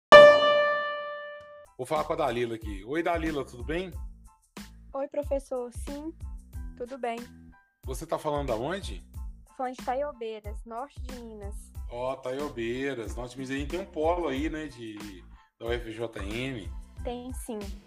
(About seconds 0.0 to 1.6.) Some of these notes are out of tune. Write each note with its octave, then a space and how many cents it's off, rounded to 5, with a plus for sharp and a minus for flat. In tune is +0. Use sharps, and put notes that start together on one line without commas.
D5 +0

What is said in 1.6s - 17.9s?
Vou falar com a Dalila aqui. Oi, Dalila, tudo bem? Oi, professor. Sim, tudo bem. Você tá falando aonde? Tô falando de Taiobeiras, norte de Minas. Ó, oh, Taiobeiras, norte de Minas. A gente tem um polo aí, né, de, da UFJM. Tem, sim.